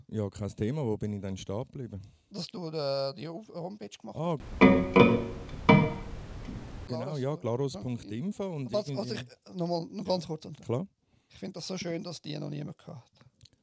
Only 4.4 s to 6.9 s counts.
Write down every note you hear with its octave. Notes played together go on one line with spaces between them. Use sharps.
F2 F#3
F#2 A#2
D#3 A#3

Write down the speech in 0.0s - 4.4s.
Ja, kein Thema. Wo bin ich dann stehen geblieben? Dass du äh, die Auf- Homepage gemacht Ah, hast.